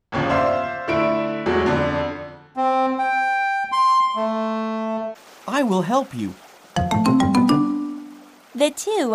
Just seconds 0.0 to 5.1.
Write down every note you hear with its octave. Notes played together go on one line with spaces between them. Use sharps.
G1 D#2 C#3 F3
C5 D5 E5 F5 C6
D3 A3 E4 E5 D7
E2 F#3 G#3 A3
F2 D3
C4
G5
C6
A3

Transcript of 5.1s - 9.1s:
I will help you. The two